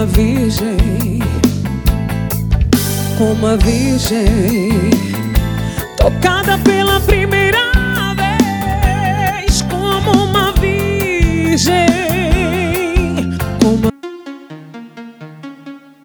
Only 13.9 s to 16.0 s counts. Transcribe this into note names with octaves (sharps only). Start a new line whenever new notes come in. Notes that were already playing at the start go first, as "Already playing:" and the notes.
Already playing: C#4
F4
C#4
D#3
A#3
A#3
D#3
C#4
C#4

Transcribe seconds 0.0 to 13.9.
a virgem, como a virgem, tocada pela primeira vez, como uma virgem, como